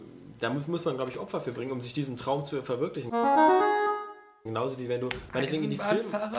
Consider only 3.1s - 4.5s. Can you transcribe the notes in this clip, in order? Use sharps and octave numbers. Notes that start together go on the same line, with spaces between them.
A#3
C#4
D#4
F#4
G#4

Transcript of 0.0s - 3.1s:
da muss, muss man, glaube ich, Opfer für bringen, um sich diesen Traum zu verwirklichen.